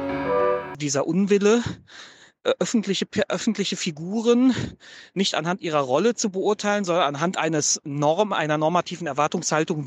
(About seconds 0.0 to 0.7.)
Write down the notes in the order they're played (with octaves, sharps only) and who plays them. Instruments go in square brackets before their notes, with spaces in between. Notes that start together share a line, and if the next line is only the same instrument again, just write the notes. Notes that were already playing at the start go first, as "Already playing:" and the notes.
Already playing: [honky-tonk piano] F#2 C#3 C#4
D2
[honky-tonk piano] F#3 [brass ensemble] B4 D5
[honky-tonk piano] F#4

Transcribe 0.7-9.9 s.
dieser Unwille, öffentliche, öffentliche Figuren nicht anhand ihrer Rolle zu beurteilen, sondern anhand eines Norm, einer normativen Erwartungshaltung,